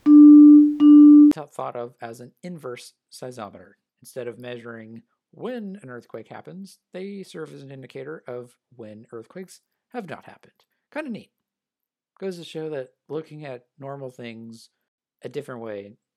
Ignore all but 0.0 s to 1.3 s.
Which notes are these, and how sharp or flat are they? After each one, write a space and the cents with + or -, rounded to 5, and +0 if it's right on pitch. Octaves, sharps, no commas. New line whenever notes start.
D4 +15
D4 +10